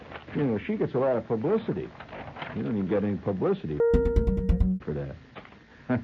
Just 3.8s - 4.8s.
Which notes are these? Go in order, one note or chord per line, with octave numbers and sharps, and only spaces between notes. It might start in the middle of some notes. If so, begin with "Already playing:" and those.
Already playing: A#4
B3
B3
A3
G3
F#3
F3
F#3